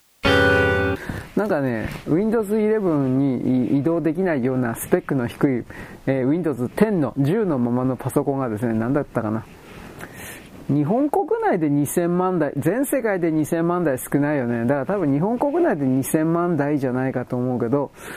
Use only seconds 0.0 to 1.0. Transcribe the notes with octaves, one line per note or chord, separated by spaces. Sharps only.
F2 G#2 C#3 C#4 G4 B4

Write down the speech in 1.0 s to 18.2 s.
なんかね、Windows 11に移動できないようなスペックの低い、えー、Windows 10の10のままのパソコンがですね、何だったかな。日本国内で2000万台、全世界で2000万台少ないよね。だから多分日本国内で2000万台じゃないかと思うけど、